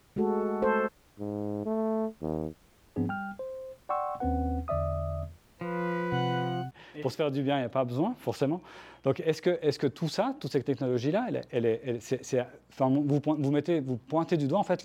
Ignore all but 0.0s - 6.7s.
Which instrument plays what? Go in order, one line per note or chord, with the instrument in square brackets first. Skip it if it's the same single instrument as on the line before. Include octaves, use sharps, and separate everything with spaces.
[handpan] G#3 A3 F#4 A4
A3 A4 C5
[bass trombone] G#2
A3
D#2
[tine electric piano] G#2 F3 B3 C4 D4 G#4
G3 G5 F6
C5
D5 F#5 G5 C6 C#6 E6
D#2 C4 C#4 B4 F#5
E2 D3 D5 E5 D#6
[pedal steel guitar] F3 [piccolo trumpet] B4
[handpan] C3 [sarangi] F#5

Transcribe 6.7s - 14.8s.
pour se faire du bien, il n'y a pas besoin, forcément. Donc, est-ce que, est que tout ça, elle, est- elle est- c'est- c'est- enfin, vous, mettez, vous pointez du doigt en fait